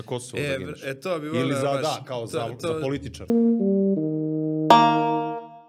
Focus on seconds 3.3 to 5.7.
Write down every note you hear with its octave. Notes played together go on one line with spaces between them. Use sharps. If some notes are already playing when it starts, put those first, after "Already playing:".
Already playing: A#3
G3
D#3
A#3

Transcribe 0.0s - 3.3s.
Kosovo E, da gineš. e, to bi volio Ili za, baš, da, kao za, za političara.